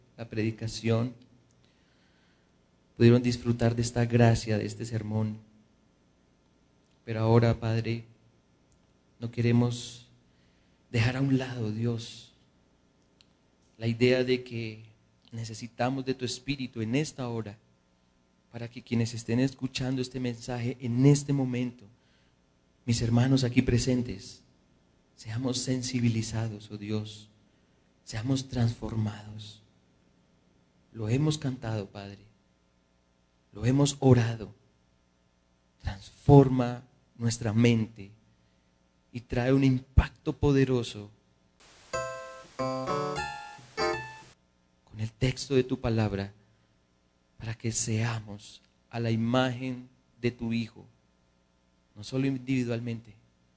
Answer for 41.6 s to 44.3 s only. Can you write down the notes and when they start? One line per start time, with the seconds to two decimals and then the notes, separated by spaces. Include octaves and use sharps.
41.94 C5 E5
42.59 C3
42.87 D3 F#3
43.16 F5 G#5 A5
43.78 D#4 F4 G4 A4
43.93 A5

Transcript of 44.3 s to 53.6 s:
con el texto de tu palabra para que seamos a la imagen de tu Hijo, no solo individualmente,